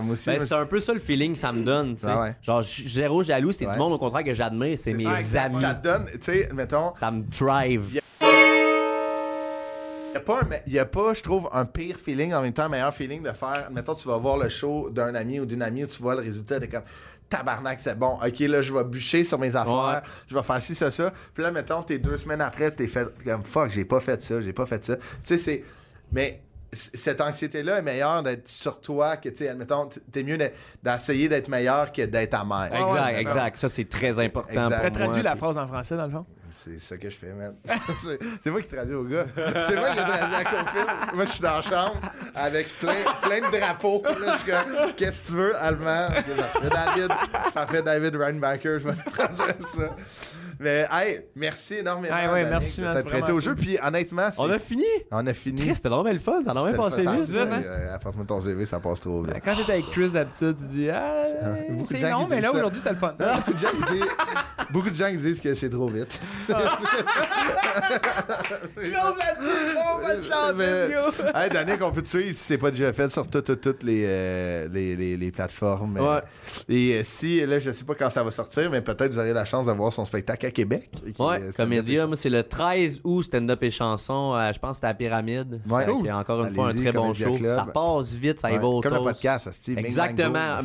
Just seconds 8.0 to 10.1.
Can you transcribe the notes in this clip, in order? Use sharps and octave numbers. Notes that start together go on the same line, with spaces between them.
D#4 A4 C#5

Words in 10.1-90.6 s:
Il y a pas, un- y a pas, je trouve, un pire feeling, en même temps, un meilleur feeling de faire, mettons, tu vas voir le show d'un ami ou d'une amie, où tu vois le résultat, t'es comme, tabarnak, c'est bon, ok, là, je vais bûcher sur mes affaires, Ouais. je vais faire ci, ça, ça. Puis là, mettons, t'es deux semaines après, t'es fait, comme, fuck, j'ai pas fait ça, j'ai pas fait ça. Tu sais, c'est, mais, cette anxiété-là est meilleure d'être sur toi que, tu sais, admettons, t'es mieux d'essayer d'être meilleur que d'être amer. Exact, ouais, exact. Ça, c'est très important. Pour T'as traduit moi. la phrase en français dans le fond? C'est ça que je fais, man. c'est moi qui traduis au gars. C'est moi qui ai traduit à Confirme. Moi, je suis dans la chambre avec plein, plein de drapeaux. Là, je suis comme, qu'est-ce que tu veux, allemand? Parfait, David, parfait, David Reinbacker, je vais te traduire ça. Mais, hey, merci énormément. Hey, ouais, Danick, merci, de man, t'être prêté au jeu. Puis, honnêtement, c'est- On a fini? on a fini. Chris, c'était vraiment le fun. Ça a vraiment passé vite. hein? euh, Apporte-moi ton CV, ça passe trop vite. Quand t'es avec Chris d'habitude, tu dis Ah, beaucoup de c'est gens long, qui mais disent là ça. aujourd'hui c'était le fun. Beaucoup de gens qui disent, beaucoup de gens qui disent que c'est trop vite. Mais- Hey, Danick, on peut te suivre si c'est pas déjà fait sur toutes, toutes, toutes les, euh, les, les, les plateformes. Ouais. Et euh, si, là, je sais pas quand ça va sortir, mais peut-être vous aurez la chance de voir son spectacle à Québec. Ouais, et moi c'est le 13 août, stand-up et chanson. euh, je pense que c'était à la Pyramide. Ouais. Cool. encore une fois un très bon Comédia show. Club. Ça passe vite, ça Ouais, y va au Comme le podcast, ça se dit, Exactement,